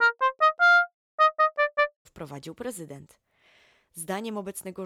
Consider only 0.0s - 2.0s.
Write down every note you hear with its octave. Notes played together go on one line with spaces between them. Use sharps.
A#4
C5
D#5
F5
D#5
D#5
D5
D5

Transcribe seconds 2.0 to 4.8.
wprowadził prezydent. Zdaniem obecnego